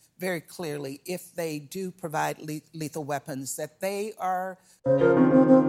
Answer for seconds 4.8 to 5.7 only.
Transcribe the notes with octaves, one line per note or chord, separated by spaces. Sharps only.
C#3 C5
F3 A#4
D#3 C4
F3 C4
C4